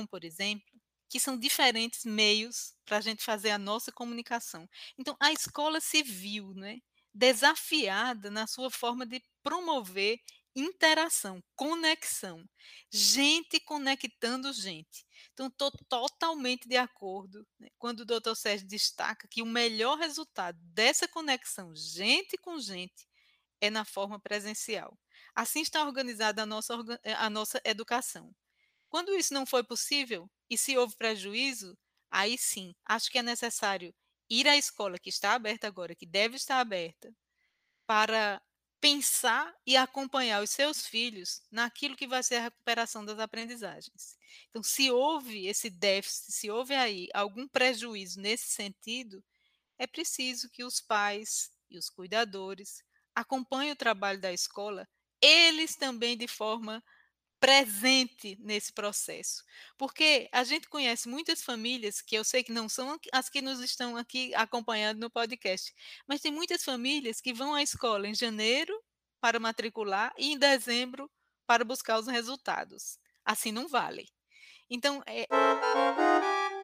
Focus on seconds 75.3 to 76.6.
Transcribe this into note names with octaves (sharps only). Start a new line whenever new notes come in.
C#4 A4 A#4 C5 E5
A4 B4 G5 F6
C#4 A#4 C5 F5 C#6
D#4 F4 G#4 F#5 A#5
G4 G#5 D6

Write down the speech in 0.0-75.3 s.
por exemplo, que são diferentes meios para a gente fazer a nossa comunicação. Então, a escola se viu né, desafiada na sua forma de promover interação, conexão, gente conectando gente. Então, estou totalmente de acordo né, quando o doutor Sérgio destaca que o melhor resultado dessa conexão, gente com gente, é na forma presencial. Assim está organizada a nossa, eh, a nossa educação. Quando isso não foi possível e se houve prejuízo, aí sim, acho que é necessário ir à escola que está aberta agora, que deve estar aberta, para pensar e acompanhar os seus filhos naquilo que vai ser a recuperação das aprendizagens. Então, se houve esse déficit, se houve aí algum prejuízo nesse sentido, é preciso que os pais e os cuidadores acompanhem o trabalho da escola, eles também de forma presente nesse processo. Porque a gente conhece muitas famílias, que eu sei que não são as que nos estão aqui acompanhando no podcast, mas tem muitas famílias que vão à escola em janeiro para matricular e em dezembro para buscar os resultados. Assim não vale. Então, é,